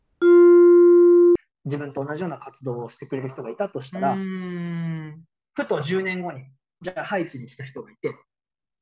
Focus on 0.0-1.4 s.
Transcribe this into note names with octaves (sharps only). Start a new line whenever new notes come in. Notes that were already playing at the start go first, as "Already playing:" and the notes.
F4